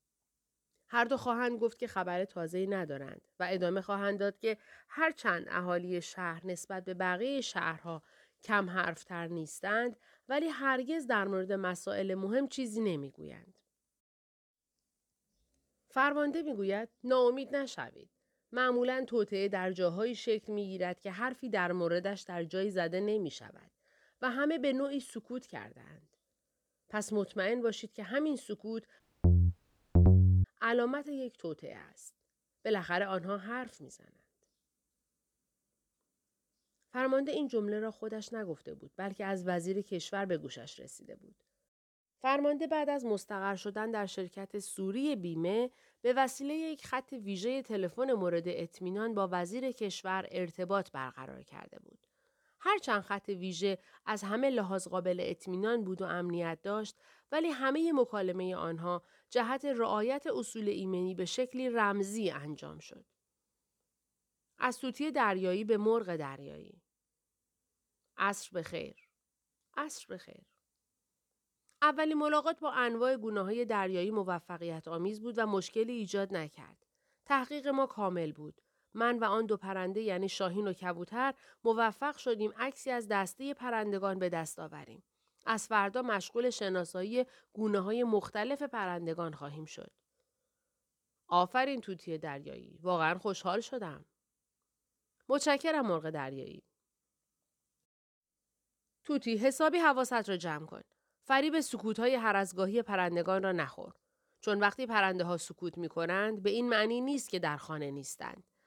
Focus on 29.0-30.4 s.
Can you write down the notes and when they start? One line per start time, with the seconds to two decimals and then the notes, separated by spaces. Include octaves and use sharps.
29.24 F2
29.95 F2
30.06 F#2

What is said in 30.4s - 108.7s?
علامت یک توطعه است. بالاخره آنها حرف می‌زنند. فرمانده این جمله را خودش نگفته بود بلکه از وزیر کشور به گوشش رسیده بود. فرمانده بعد از مستقر شدن در شرکت سوری بیمه به وسیله یک خط ویژه تلفن مورد اطمینان با وزیر کشور ارتباط برقرار کرده بود. هرچند خط ویژه از همه لحاظ قابل اطمینان بود و امنیت داشت ولی همه مکالمه آنها جهت رعایت اصول ایمنی به شکلی رمزی انجام شد. از توتی دریایی به مرغ دریایی. عصر بخیر. عصر بخیر. اولین ملاقات با انواع گناه دریایی موفقیت آمیز بود و مشکلی ایجاد نکرد. تحقیق ما کامل بود. من و آن دو پرنده یعنی شاهین و کبوتر موفق شدیم عکسی از دسته پرندگان به دست آوریم. از فردا مشغول شناسایی گونه های مختلف پرندگان خواهیم شد. آفرین توتی دریایی. واقعا خوشحال شدم. متشکرم مرغ دریایی. توتی حسابی حواست را جمع کن. فریب سکوت های هر پرندگان را نخور. چون وقتی پرنده ها سکوت می کنند به این معنی نیست که در خانه نیستند.